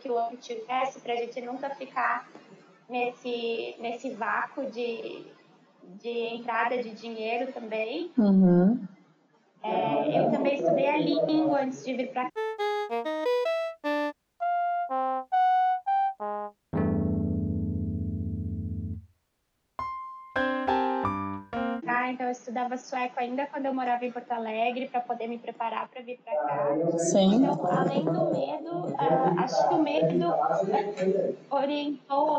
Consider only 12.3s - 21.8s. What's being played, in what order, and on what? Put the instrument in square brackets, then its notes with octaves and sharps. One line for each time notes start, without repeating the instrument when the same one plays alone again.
[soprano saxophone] A4
G#4
A#3
D#4
B4
E5
D4
[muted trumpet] F5
C4
F#5
G5
G#3
[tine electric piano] E2 G2 A3
[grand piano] C6
C4 D4 C5 G6 G#6
C4 G4 A#4 G#5 A5
G2 D6
A#3 C4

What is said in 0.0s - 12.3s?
que o outro tivesse, para a gente nunca ficar nesse, nesse vácuo de, de entrada de dinheiro também. Uhum. É, eu também estudei a língua antes de vir para